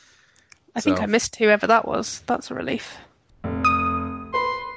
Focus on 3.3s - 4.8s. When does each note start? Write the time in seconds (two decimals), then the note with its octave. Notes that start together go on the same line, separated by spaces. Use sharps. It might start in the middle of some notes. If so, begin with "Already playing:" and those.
3.44 F1
3.65 D#6
4.34 B4 B5 C6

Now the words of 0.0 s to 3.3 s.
I think I missed whoever that was. That's a relief.